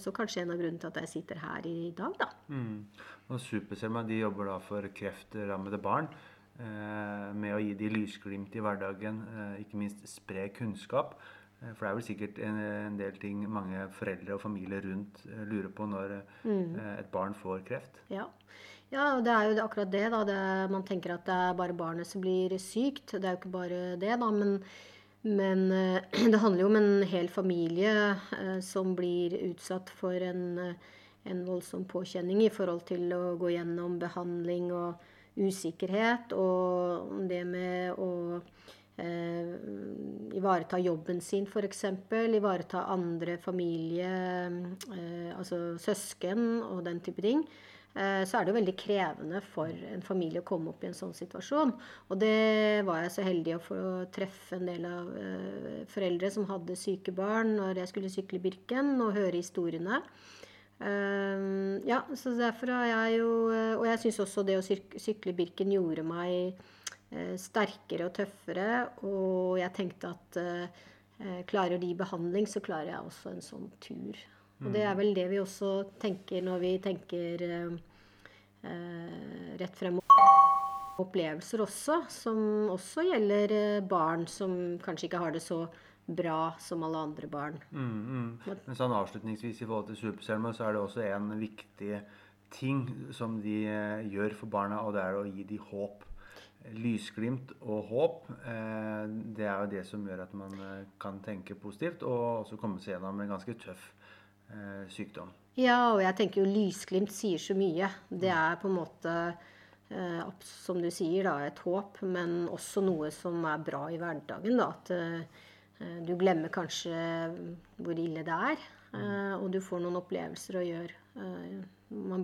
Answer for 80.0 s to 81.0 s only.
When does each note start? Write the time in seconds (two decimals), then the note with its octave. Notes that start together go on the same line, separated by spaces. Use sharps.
80.10 C#6
80.18 G5
80.27 C#6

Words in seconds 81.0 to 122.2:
opplevelser også, som også gjelder barn som kanskje ikke har det så bra som alle andre barn. Mm, mm. Men sånn avslutningsvis i forhold til Superselma, så er det også en viktig ting som de eh, gjør for barna, og det er å gi dem håp. Lysglimt og håp, eh, det er jo det som gjør at man eh, kan tenke positivt og også komme seg gjennom en ganske tøff eh, sykdom. Ja, og jeg tenker jo lysglimt sier så mye. Det er på en måte som du sier, da, et håp, men også noe som er bra i hverdagen. da, at du glemmer kanskje hvor ille det er, og du får noen opplevelser gjøre. Eh, man